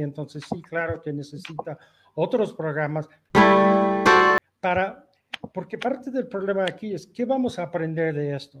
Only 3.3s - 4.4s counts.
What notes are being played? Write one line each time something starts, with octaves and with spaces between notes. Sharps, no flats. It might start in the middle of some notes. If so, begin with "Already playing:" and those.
G3 A3 E4
F#4 A4 C5 D5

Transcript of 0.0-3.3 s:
Entonces sí, claro que necesita otros programas